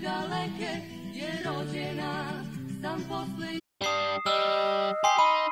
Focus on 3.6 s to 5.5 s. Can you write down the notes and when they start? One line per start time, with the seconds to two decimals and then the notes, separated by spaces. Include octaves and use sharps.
3.82 G3 D4 D#6 C7 E7
4.26 G3 D#5 E6 F6
5.04 G4 G#5 C6 D#6 C7
5.18 D#4 B5 D#7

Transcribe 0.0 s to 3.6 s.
daleke, jer rođena sam posle